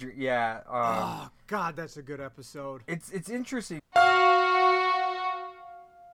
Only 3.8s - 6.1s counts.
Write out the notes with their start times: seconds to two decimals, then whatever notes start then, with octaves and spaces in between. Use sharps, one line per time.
3.96 F#4 F5 F6